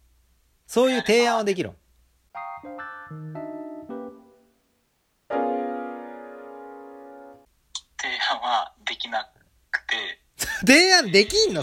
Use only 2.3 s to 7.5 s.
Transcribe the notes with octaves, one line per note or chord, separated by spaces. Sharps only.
F5 G5 A#5 C#6 D#6 C7
D4 C5 F5
A5 D6 E6 F#6 G6 A6
D#3
D4 D#4 F#4 D#5 E5 A5
A#3 C#4 G4 B4
B3 C#4 F4 G#4 A#4 D5